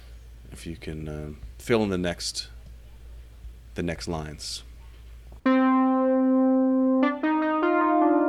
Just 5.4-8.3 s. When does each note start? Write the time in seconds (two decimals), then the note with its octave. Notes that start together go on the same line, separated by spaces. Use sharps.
5.46 C4
7.02 D4
7.23 D#4
7.42 D#4
7.62 F4
7.81 D#4
8.01 D4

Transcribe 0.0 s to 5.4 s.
if you can uh, fill in the next the next lines.